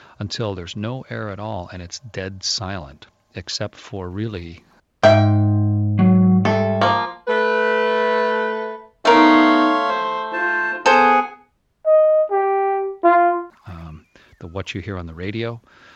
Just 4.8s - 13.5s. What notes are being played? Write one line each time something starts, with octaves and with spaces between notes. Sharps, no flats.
G#2 E5 G5
F#3
G3 A4 E5
F3 A#3
A3 B4
A3 B3 D#4 A#4 C#5 F5 C6
C5
F4 C5 A5
B3 G#4 A4 C5 F#5 G#5
D#5
G4
F4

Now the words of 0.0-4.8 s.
until there's no air at all and it's dead silent, except for really